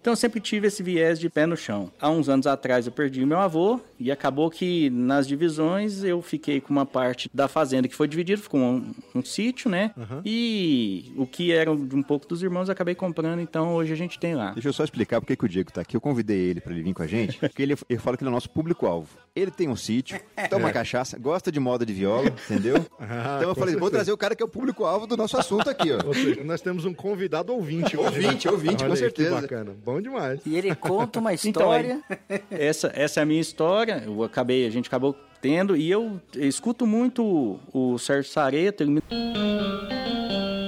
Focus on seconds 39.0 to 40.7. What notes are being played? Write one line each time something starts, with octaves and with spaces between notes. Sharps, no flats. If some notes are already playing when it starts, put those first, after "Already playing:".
A#3
G#3
G3
C4
A#3
G3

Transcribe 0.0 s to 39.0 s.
Então eu sempre tive esse viés de pé no chão. Há uns anos atrás eu perdi meu avô e acabou que nas divisões eu fiquei com uma parte da fazenda que foi dividida, ficou um, um sítio, né? Aham. E o que era de um pouco dos irmãos eu acabei comprando, então hoje a gente tem lá. Deixa eu só explicar porque que o Diego tá aqui. Eu convidei ele pra ele vir com a gente, porque ele, ele fala que ele é o nosso público-alvo. Ele tem um sítio, toma cachaça, gosta de moda de viola, entendeu? Ah, então eu com falei, vou certeza. trazer o cara que é o público-alvo do nosso assunto aqui, ó. Ou seja, nós temos um convidado ouvinte hoje. Ouvinte, né? ouvinte, com Olha aí, certeza. Que bacana. Bom demais. E ele conta uma Então, história. essa, essa é a minha história. Eu acabei, a gente acabou tendo e eu escuto muito o Sérgio Sareto, ele me